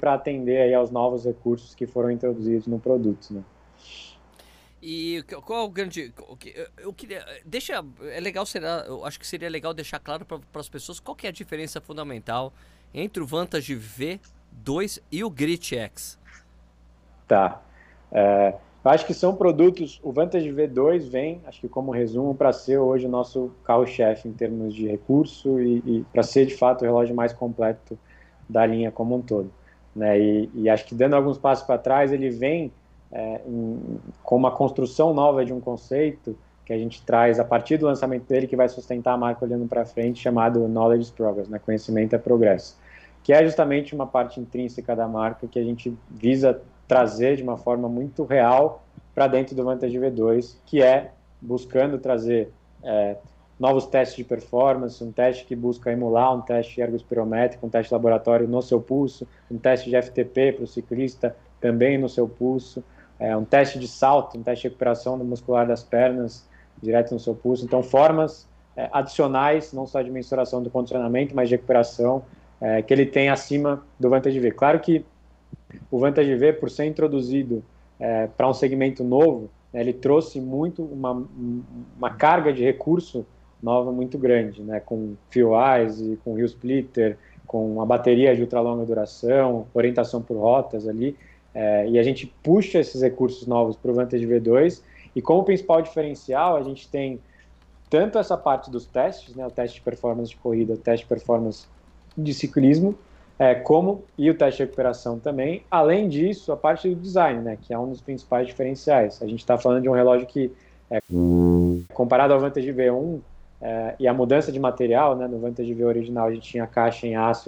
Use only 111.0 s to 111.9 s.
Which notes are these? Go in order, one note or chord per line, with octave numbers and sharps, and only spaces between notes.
F2